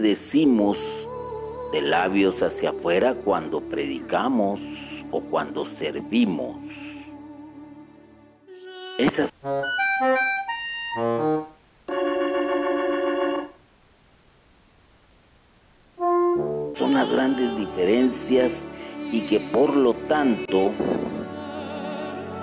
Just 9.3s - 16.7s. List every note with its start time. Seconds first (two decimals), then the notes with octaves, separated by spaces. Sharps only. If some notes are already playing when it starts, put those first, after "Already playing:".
9.43 C#3
9.63 F#6
9.79 G5
10.01 C4
10.15 G5
10.48 A#5
10.96 A#2
11.18 D#3
11.88 D4 F4 F#4 C#5
15.99 F4
16.36 D2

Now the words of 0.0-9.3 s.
decimos de labios hacia afuera cuando predicamos o cuando servimos. Esas